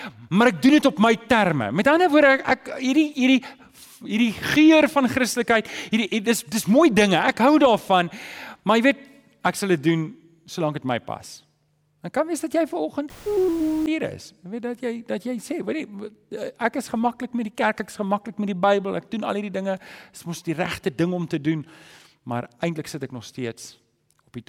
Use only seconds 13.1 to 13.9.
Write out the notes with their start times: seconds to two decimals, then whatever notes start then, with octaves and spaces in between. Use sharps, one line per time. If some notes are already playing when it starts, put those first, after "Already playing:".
13.26 G#4
13.37 F#4
13.48 E4
13.60 D#4